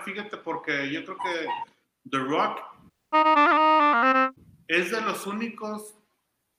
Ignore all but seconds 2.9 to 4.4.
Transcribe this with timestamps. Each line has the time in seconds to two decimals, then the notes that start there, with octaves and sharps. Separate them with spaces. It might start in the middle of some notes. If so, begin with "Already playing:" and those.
3.13 D#4
3.24 D#4
3.36 D4
3.47 F4
3.52 D4
3.58 D#4
3.80 D4
3.93 A#3
4.02 C4
4.14 C4